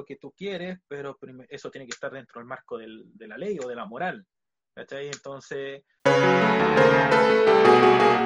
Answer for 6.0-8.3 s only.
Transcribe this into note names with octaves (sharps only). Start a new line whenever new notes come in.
C#3 B4 C#5
F#3
A3
D#2
C#3 A#4 C5
A3
A3 A4 B4
A3
C2 G4 A4
B2 F#4 G#4
C2 F#4 G#4
A#3 F#4 G#4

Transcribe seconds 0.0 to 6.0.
que tú quieres, pero eso tiene que estar dentro del marco de la ley o de la moral. Entonces,